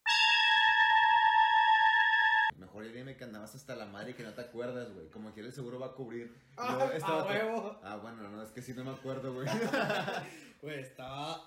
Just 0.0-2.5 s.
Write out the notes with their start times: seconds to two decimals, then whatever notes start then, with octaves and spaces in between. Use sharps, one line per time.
0.06 A5 A#5 G#6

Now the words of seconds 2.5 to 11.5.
Mejor ya dime que andabas hasta la madre y que no te acuerdas, güey. Como que el seguro va a cubrir. Y Ah, luego a vato- huevo. Ah, bueno, no, es que sí no me acuerdo, güey. Güey, estaba.